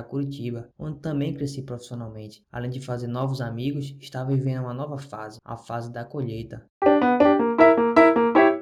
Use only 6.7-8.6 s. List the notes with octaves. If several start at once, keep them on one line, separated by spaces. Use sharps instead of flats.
D4 G4
B3
D4 G4
A#3
E4 A#4 E5
A#3
E4 A#4 E5
A#3
E4 G4 C#5 E5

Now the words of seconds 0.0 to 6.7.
Curitiba, onde também cresci profissionalmente. Além de fazer novos amigos, estava vivendo uma nova fase, a fase da colheita.